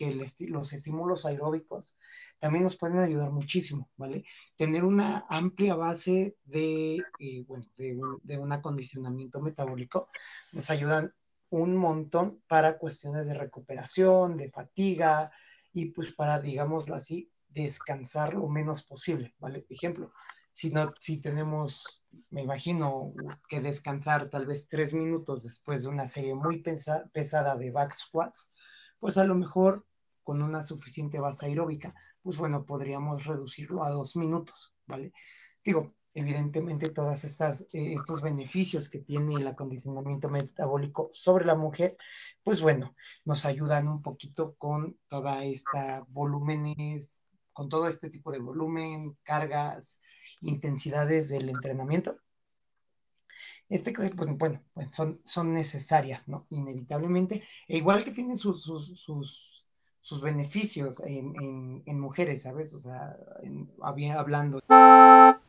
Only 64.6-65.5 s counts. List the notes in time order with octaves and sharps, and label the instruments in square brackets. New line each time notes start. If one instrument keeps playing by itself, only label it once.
[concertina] C4 A4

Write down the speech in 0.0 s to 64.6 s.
que los estímulos aeróbicos también nos pueden ayudar muchísimo, ¿vale? Tener una amplia base de, eh, bueno, de, de un acondicionamiento metabólico nos ayudan un montón para cuestiones de recuperación, de fatiga y pues para, digámoslo así, descansar lo menos posible, ¿vale? Ejemplo, si, no, si tenemos, me imagino, que descansar tal vez tres minutos después de una serie muy pesada de back squats, pues a lo mejor con una suficiente base aeróbica, pues bueno, podríamos reducirlo a dos minutos, ¿vale? Digo, evidentemente todas estas eh, estos beneficios que tiene el acondicionamiento metabólico sobre la mujer, pues bueno, nos ayudan un poquito con toda esta volúmenes, con todo este tipo de volumen, cargas, intensidades del entrenamiento. Este, pues, bueno, pues son, son necesarias, ¿no? Inevitablemente, e igual que tienen sus, sus, sus, beneficios en, en, en, mujeres, ¿sabes? O sea, en, hablando